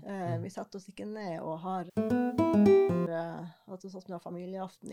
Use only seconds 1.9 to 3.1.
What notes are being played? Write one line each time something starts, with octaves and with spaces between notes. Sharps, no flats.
A3
B3
E4
G#3
G4
F3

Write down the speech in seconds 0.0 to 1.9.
Eh, vi setter oss ikke ned og har